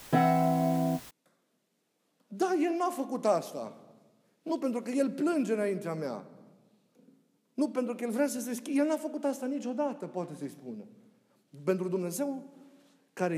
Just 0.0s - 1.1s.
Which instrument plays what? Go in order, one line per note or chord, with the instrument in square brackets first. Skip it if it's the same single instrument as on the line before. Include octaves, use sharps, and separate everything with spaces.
[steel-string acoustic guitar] E3 C4 E5 F#5